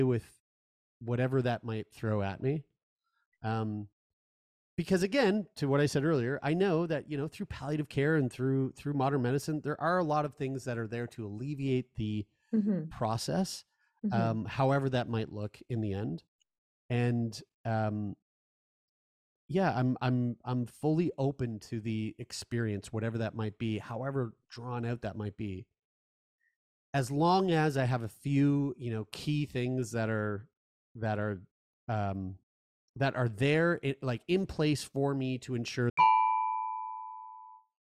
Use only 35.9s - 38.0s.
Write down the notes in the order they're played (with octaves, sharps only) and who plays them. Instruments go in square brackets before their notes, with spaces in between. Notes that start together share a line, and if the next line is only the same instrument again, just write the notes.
[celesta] A5 B5 D7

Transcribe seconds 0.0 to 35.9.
with whatever that might throw at me um because again to what i said earlier i know that you know through palliative care and through through modern medicine there are a lot of things that are there to alleviate the mm-hmm. process mm-hmm. Um, however that might look in the end and um, yeah i'm i'm i'm fully open to the experience whatever that might be however drawn out that might be as long as i have a few you know key things that are that are um that are there like in place for me to ensure